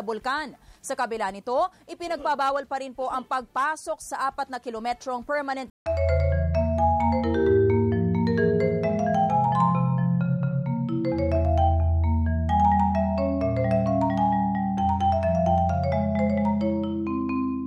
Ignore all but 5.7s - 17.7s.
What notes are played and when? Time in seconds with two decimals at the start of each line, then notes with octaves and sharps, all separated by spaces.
5.86 E2 E5
5.97 C#5
6.09 C#3 C5
6.20 C#5
6.32 E3
6.54 A#3 E5
6.78 F2 G#5
7.00 A#3 A#5
7.12 C5
7.24 E4 A#4
7.34 G4
7.46 G#2 G4
7.70 A#3
7.92 F3
8.15 A#3
8.27 A#4
8.38 E3 G#4
8.60 E3 C5
8.83 G#3 E5
8.99 F5
9.07 E3
9.14 G5
9.30 C3 G#5
9.44 A#5
9.52 F3 C6
9.60 A#5
9.75 C3
9.98 F3
10.21 C#3
10.43 C#3
10.66 A#3
10.89 E4
11.05 C5
11.12 E2
11.18 C#5
11.32 E2 E5
11.45 F5
11.58 E2 G5
11.80 E2
12.04 A#3
12.26 E3
12.49 G3 G#5
12.60 G#5
12.65 A#5
12.72 G3
12.80 A#5
12.95 G3 E5
13.18 C#4 C#5
13.41 A#2 E5
13.57 C5
13.64 G3
13.71 E5
13.86 C#4 F5
14.01 A#5
14.10 G3
14.18 G#5
14.32 G3
14.55 G3
14.77 F2 G5
14.89 A#5
15.00 F2 G5
15.12 E5
15.23 F3 E5
15.35 F5
15.46 F2 G5
15.58 G5
15.69 C#3 F5
15.84 C#5
15.92 G#3 E5
16.15 G#3 C5
16.30 C#5
16.38 G#3
16.45 A#5
16.61 E4 C#5
16.84 E4
17.07 C4
17.29 C4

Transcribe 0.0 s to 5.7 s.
bulkan. Sa kabila nito, ipinagbabawal pa rin po ang pagpasok sa apat na kilometrong permanent